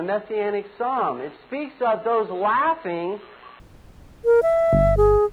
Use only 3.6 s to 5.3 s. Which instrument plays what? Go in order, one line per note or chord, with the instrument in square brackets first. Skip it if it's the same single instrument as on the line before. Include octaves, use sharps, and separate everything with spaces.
[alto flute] A#4
E5
[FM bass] G1
[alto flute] G#4